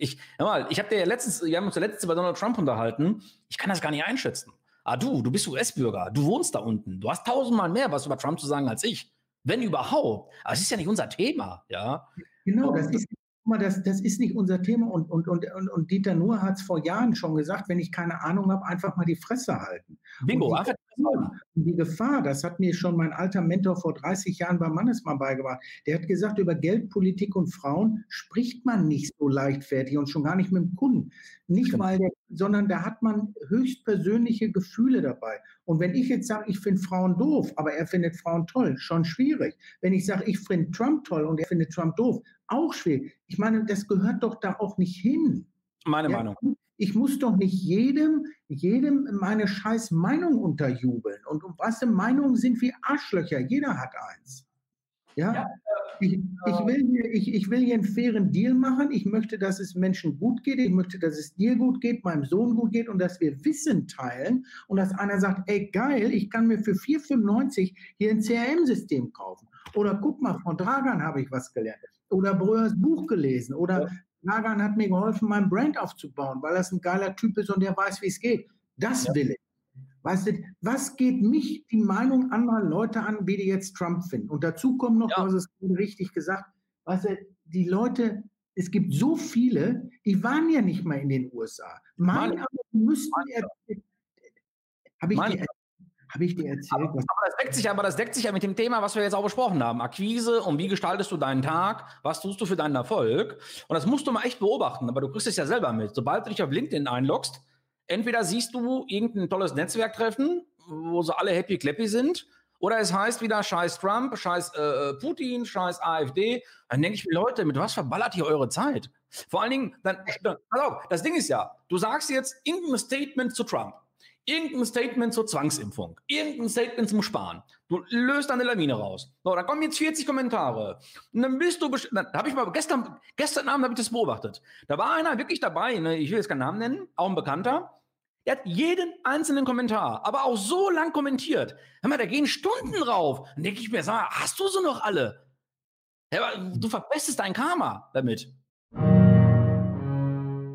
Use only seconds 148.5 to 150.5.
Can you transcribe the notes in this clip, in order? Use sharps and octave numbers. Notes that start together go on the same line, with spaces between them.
F#2 A#2 D3 D#3 F#3
C#3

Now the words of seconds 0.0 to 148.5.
Ich, hör mal, ich habe dir ja letztens, wir haben uns ja letztens über Donald Trump unterhalten. Ich kann das gar nicht einschätzen. Ah, du, du bist US-Bürger, du wohnst da unten, du hast tausendmal mehr was über Trump zu sagen als ich. Wenn überhaupt. Aber es ist ja nicht unser Thema, ja. Genau, das ist mal, das, das ist nicht unser Thema. Und, und, und, und, Dieter Nuhr hat es vor Jahren schon gesagt, wenn ich keine Ahnung habe, einfach mal die Fresse halten. Bingo, einfach die Gefahr, das hat mir schon mein alter Mentor vor 30 Jahren beim Mannesmann beigebracht. Der hat gesagt, über Geldpolitik und Frauen spricht man nicht so leichtfertig und schon gar nicht mit dem Kunden. Nicht weil der, sondern da hat man höchstpersönliche Gefühle dabei. Und wenn ich jetzt sage, ich finde Frauen doof, aber er findet Frauen toll, schon schwierig. Wenn ich sage, ich finde Trump toll und er findet Trump doof, auch schwierig. Ich meine, das gehört doch da auch nicht hin. Meine ja, Meinung. Ich muss doch nicht jedem, jedem meine scheiß Meinung unterjubeln. Und, und was Meinungen sind wie Arschlöcher. Jeder hat eins. Ja, ja ich, ich, will hier, ich, ich will hier einen fairen Deal machen. Ich möchte, dass es Menschen gut geht. Ich möchte, dass es dir gut geht, meinem Sohn gut geht und dass wir Wissen teilen und dass einer sagt, ey geil, ich kann mir für 4,95 hier ein CRM-System kaufen. Oder guck mal, von Dragan habe ich was gelernt. Oder Bröers Buch gelesen. Oder ja. Nagan hat mir geholfen, mein Brand aufzubauen, weil das ein geiler Typ ist und der weiß, wie es geht. Das ja. will ich. Weißt du, was geht mich die Meinung anderer Leute an, wie die jetzt Trump finden? Und dazu kommt noch, ja. du hast es richtig gesagt, weißt du, die Leute, es gibt so viele, die waren ja nicht mal in den USA. Meinen aber, müssten, habe ich Mann. Habe ich dir erzählt? Aber, aber, das deckt sich, aber das deckt sich ja mit dem Thema, was wir jetzt auch besprochen haben. Akquise und wie gestaltest du deinen Tag? Was tust du für deinen Erfolg? Und das musst du mal echt beobachten, aber du kriegst es ja selber mit. Sobald du dich auf LinkedIn einloggst, entweder siehst du irgendein tolles Netzwerktreffen, wo so alle happy clappy sind, oder es heißt wieder Scheiß Trump, Scheiß äh, Putin, Scheiß AfD. Dann denke ich mir, Leute, mit was verballert ihr eure Zeit? Vor allen Dingen, dann, dann, pass auf, das Ding ist ja, du sagst jetzt irgendein Statement zu Trump. Irgendein Statement zur Zwangsimpfung, irgendein Statement zum Sparen. Du löst eine Lawine raus. So, da kommen jetzt 40 Kommentare. Und dann bist du, dann habe ich mal gestern, gestern Abend habe ich das beobachtet. Da war einer wirklich dabei, ne? ich will jetzt keinen Namen nennen, auch ein Bekannter. Der hat jeden einzelnen Kommentar, aber auch so lang kommentiert. Hör mal, da gehen Stunden drauf. Dann denke ich mir, sag mal, hast du sie noch alle? Du verbesserst dein Karma damit.